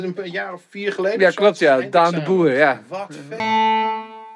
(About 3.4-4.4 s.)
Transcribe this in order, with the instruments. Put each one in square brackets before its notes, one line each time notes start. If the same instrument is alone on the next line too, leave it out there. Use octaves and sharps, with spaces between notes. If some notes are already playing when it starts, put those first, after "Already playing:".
Already playing: [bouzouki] A3